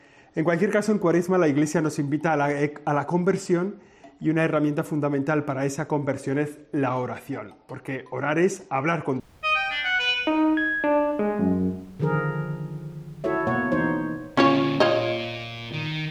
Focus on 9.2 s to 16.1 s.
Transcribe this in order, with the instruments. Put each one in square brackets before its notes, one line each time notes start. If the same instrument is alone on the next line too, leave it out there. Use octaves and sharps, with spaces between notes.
[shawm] D#5
G5
D4
F#5
B4
[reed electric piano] D#4
G#6
D4
G#3
F#2
[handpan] D3 D#3 F3 G#4 A#4
E4 F#4 A4 C#5 E5
B2 A#3 C#5 F#5
E3 A#3 D#4 C5 C#5
[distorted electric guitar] A#2 D3 [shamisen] C#4 F4 C#5
[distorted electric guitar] A#2 [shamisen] F4 C#5 D#5
[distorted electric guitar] D#3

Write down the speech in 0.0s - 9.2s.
En cualquier caso, en Cuaresma la Iglesia nos invita a la, conversión y una herramienta fundamental para esa conversión es la oración, porque orar es hablar con